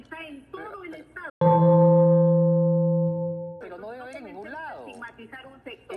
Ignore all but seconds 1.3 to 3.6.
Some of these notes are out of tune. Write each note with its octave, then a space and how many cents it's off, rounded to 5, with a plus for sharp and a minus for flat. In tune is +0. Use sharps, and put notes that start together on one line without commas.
E3 +0 C5 +0 A5 +0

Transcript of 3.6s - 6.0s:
Pero no debe haber en ningún lado. Estigmatizar un sector.